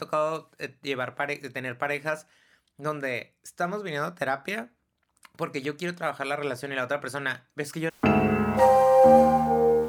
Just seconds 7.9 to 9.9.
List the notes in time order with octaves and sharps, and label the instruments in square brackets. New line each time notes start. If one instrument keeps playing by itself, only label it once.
[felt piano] D2 G#2 E7
[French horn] C5 [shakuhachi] G5 [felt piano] A#5
[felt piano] D#2
[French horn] A#4